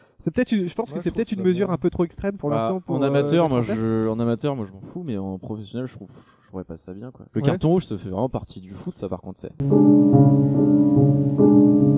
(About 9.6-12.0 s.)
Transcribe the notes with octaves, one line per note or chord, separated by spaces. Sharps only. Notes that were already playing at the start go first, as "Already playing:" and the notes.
Already playing: C#3
G#3 D4
C#3
G#3 D4
C#3
G#3 D4
C#3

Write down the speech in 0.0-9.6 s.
C'est peut-être, une- je pense Ouais, que c'est peut-être une mesure bien. un peu trop extrême pour Bah, l'instant. pour, en euh, amateur, moi en je, en amateur, moi je m'en fous, mais en professionnel, je trouve, je trouverais pas ça bien quoi. Le Ouais. carton rouge, ça fait vraiment partie du foot, ça par contre c'est.